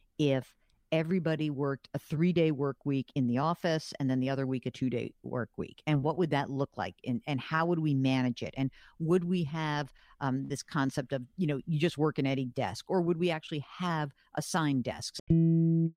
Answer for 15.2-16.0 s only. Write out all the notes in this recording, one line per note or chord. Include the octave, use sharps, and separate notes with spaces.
E3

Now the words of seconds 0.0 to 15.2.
if everybody worked a three day work week in the office and then the other week a two day work week. And what would that look like? And, and how would we manage it? And would we have um, this concept of you know you just work in any desk or would we actually have assigned desks?